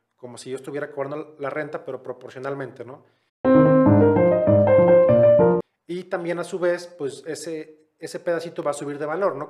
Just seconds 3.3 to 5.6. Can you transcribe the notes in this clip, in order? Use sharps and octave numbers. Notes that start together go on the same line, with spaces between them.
C4
D#3
C4
G#2 D4
A#4
F3 C5
D#5
G#2 D5
C5
F3
C5
A#2 D5
D5
F3 A#4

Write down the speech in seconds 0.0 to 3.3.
como si yo estuviera cobrando la renta, pero proporcionalmente, ¿no?